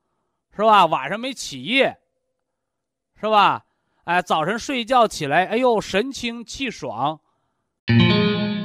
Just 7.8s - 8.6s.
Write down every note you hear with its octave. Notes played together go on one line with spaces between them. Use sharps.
A#2
F3
G#3